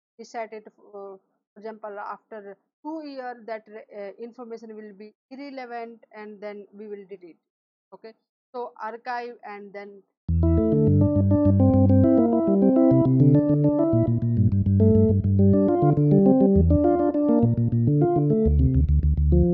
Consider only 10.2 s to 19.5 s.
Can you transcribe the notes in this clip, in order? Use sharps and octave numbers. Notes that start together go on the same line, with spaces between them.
E2
E4
A3
D3
G2
D4
G2
D4
G2
C4
G2
C4
E4
A#3
E4
G3
C4
E4
C3
C3
D3
D4
D3
D4
E4
A#2
A#2
A#2
G2
G2
G2
A3
G2
G2
G2
G3
D4
F4
D3
D3
G3
C4
G3
E2
D4
F4
D4
D4
A#3
A#2
A#2
A#2
D3
F4
D3
A3
D2
C3
D2
D2
D2
D2
F3